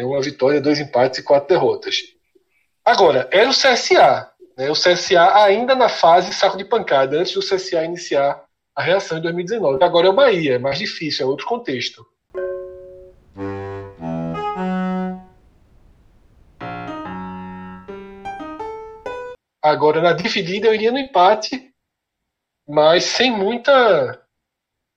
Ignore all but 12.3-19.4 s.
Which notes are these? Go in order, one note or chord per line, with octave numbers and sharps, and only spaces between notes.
F#4 C#5
G2
E2
G#4
F#3
A#1
D#4
F#2
G3
G5
D#4
A4
B4